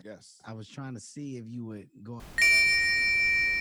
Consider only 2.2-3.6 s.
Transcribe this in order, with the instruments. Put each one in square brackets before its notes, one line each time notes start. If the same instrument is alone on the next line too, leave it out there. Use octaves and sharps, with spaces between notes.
[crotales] A#6 D7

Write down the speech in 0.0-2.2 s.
Yes. I was trying to see if you would go